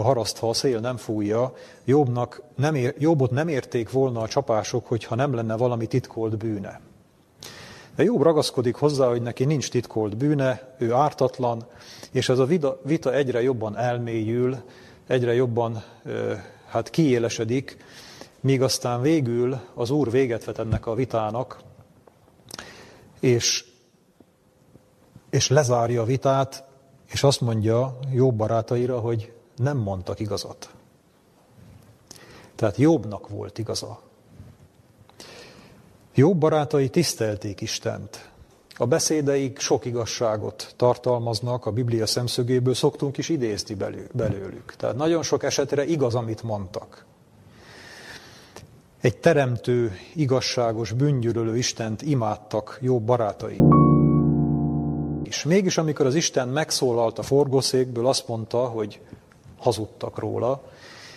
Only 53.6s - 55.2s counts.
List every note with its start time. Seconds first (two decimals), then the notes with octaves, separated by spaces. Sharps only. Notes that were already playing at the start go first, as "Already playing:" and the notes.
Already playing: D#2 D3 F3
53.72 C#6